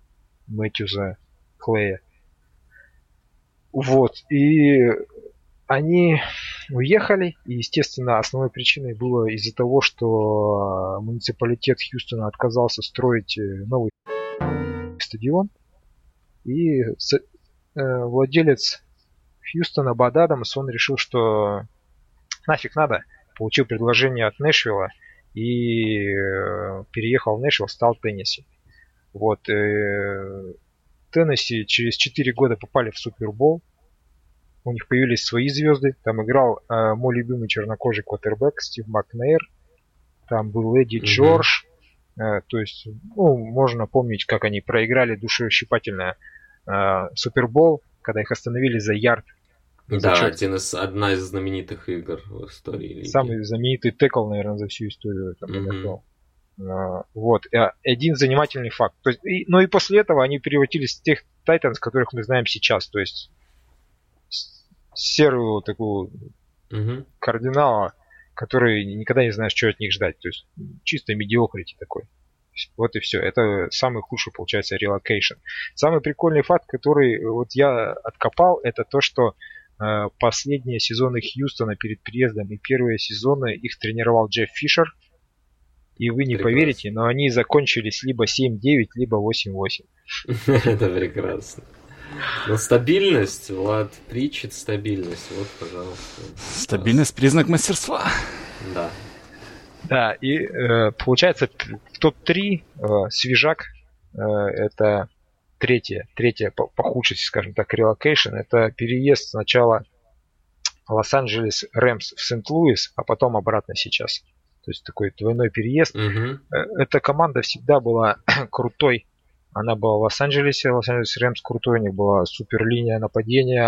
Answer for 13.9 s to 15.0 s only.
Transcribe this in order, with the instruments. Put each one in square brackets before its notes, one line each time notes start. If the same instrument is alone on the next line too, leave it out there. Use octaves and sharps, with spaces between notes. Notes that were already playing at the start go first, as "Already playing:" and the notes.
[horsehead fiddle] A4 C#5
[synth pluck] F2 D3 [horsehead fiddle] B3 A#4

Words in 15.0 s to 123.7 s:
стадион, и э, владелец Хьюстона Бад Адамс, он решил, что нафиг надо, получил предложение от Нэшвилла и э, переехал в Нэшвилл, стал Теннесси. Вот, э, Теннесси через 4 года попали в Супербол, у них появились свои звезды. Там играл э, мой любимый чернокожий квотербек Стив Макнейр. Там был Эдди Мгм. Джордж. Э, то есть, ну, можно помнить, как они проиграли душещипательно э, Супербол, когда их остановили за ярд. Да, один из, одна из знаменитых игр в истории лиги. Самый знаменитый текл, наверное, за всю историю там. Э, Вот. А, Один занимательный факт. То есть, и- но и после этого они превратились в тех Тайтанс, которых мы знаем сейчас. То есть с- серую такую Мгм. кардинала, который никогда не знаешь, что от них ждать. То есть чисто mediocrity такой. Вот и все. Это самый худший, получается, relocation. Самый прикольный факт, который вот я откопал, это то, что э, последние сезоны Хьюстона перед переездом и первые сезоны их тренировал Джефф Фишер. И вы не Прекрасно. поверите, но они закончились либо 7-9, либо 8-8. Это прекрасно. Но стабильность, Влад причит стабильность. Вот, пожалуйста. Стабильность признак мастерства. Да. Да, и э, получается в топ-3 э, свежак э, это третье, третье по, по худшести, скажем так, релокейшн. Это переезд сначала Лос-Анджелес Рэмс в Сент-Луис, а потом обратно сейчас. То есть такой двойной переезд. Э, Эта команда всегда была крутой. Она была в Лос-Анджелесе, Лос-Анджелес Рэмс крутой, у них была супер линия нападения.